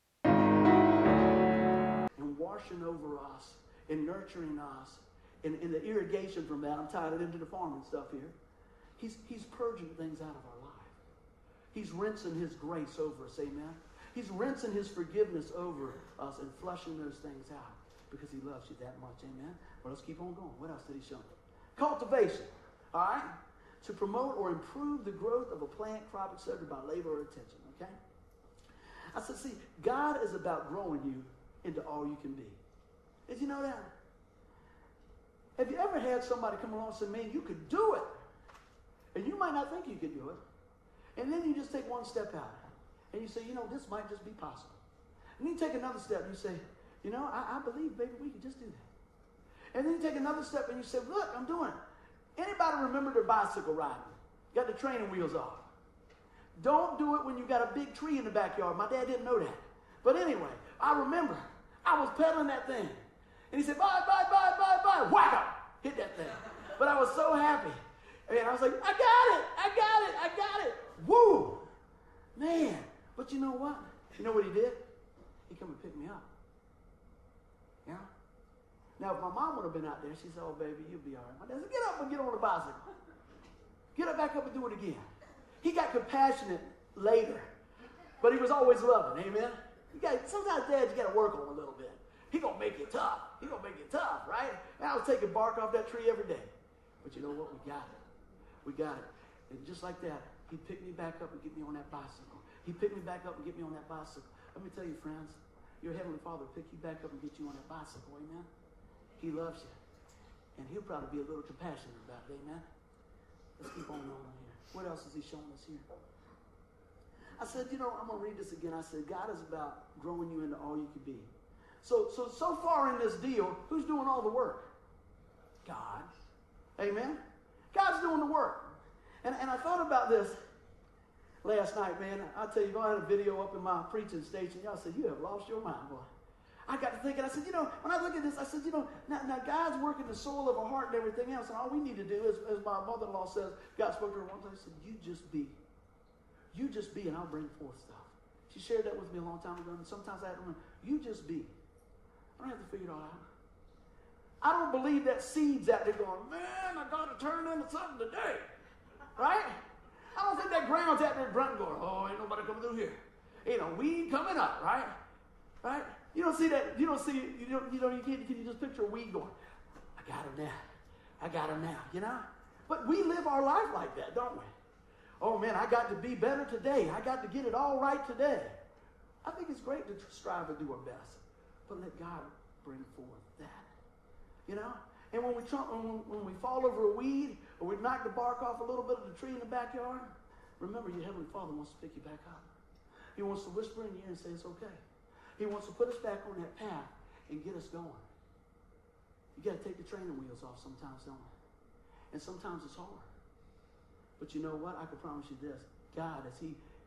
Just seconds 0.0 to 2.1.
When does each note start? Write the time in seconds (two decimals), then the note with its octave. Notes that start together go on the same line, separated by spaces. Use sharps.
0.25 G#1 G#2 D#3 D#4 F4
0.65 E4 F#4
1.05 D2 D3 F#3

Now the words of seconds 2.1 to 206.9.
and washing over us and nurturing us? And, and the irrigation from that, I'm tied it into the farming stuff here. He's, he's purging things out of our life. He's rinsing His grace over us, amen? He's rinsing His forgiveness over us and flushing those things out because He loves you that much, amen? Well, let's keep on going. What else did He show me? Cultivation, all right? to promote or improve the growth of a plant, crop, etc. by labor or attention. Okay? I said, see, God is about growing you into all you can be. Did you know that? Have you ever had somebody come along and say, man, you could do it? And you might not think you could do it. And then you just take one step out. And you say, you know, this might just be possible. And then you take another step and you say, you know, I, I believe, baby, we could just do that. And then you take another step and you say, look, I'm doing it. Anybody remember their bicycle riding? Got the training wheels off. Don't do it when you got a big tree in the backyard. My dad didn't know that. But anyway, I remember I was pedaling that thing. And he said, bye, bye, bye, bye, bye. Whack! Hit that thing. But I was so happy. And I was like, I got it, I got it, I got it. Woo! Man. But you know what? You know what he did? He come and pick me up. Now, if my mom would have been out there, she said, oh, baby, you'll be all right. My dad said, get up and get on the bicycle. Get up back up and do it again. He got compassionate later, but he was always loving. Amen? You got, sometimes dads, you got to work on a little bit. He going to make you tough. He going to make you tough, right? And I was taking bark off that tree every day. But you know what? We got it. We got it. And just like that, he picked me back up and get me on that bicycle. He picked me back up and get me on that bicycle. Let me tell you, friends, your Heavenly Father pick you back up and get you on that bicycle. Amen? He loves you. And he'll probably be a little compassionate about it. Amen? Let's keep on going here. What else is he showing us here? I said, you know, I'm going to read this again. I said, God is about growing you into all you can be. So, so, so far in this deal, who's doing all the work? God. Amen? God's doing the work. And, and I thought about this last night, man. I'll tell you, I had a video up in my preaching station. Y'all said, You have lost your mind, boy. I got to thinking, I said, you know, when I look at this, I said, you know, now, now God's working the soul of our heart and everything else, and all we need to do is, as my mother in law says, God spoke to her one time, he said, You just be. You just be, and I'll bring forth stuff. She shared that with me a long time ago, and sometimes I have to remember, You just be. I don't have to figure it all out. I don't believe that seed's out there going, Man, I got to turn into something today. Right? I don't think that ground's out there grunting going, oh, ain't nobody coming through here. Ain't no weed coming up, right? Right? You don't see that, you don't see, you don't, you know, you can, can you just picture a weed going, I got him now. I got him now, you know? But we live our life like that, don't we? Oh man, I got to be better today. I got to get it all right today. I think it's great to strive to do our best, but let God bring forth that. You know? And when we, when, when we fall over a weed or we knock the bark off a little bit of the tree in the backyard, remember your Heavenly Father wants to pick you back up. He wants to whisper in your ear and say, It's okay. He wants to put us back on that path and get us going. You got to take the training wheels off sometimes, don't we? And sometimes it's hard. But you know what? I can promise you this God, as He